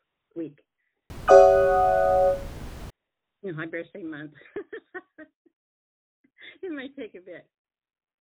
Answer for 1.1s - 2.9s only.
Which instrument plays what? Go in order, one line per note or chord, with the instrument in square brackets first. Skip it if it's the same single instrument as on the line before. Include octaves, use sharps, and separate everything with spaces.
[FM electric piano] G4 C#5 E5 F#5 D#6 F#6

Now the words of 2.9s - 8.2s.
You know, I better say month. it might take a bit.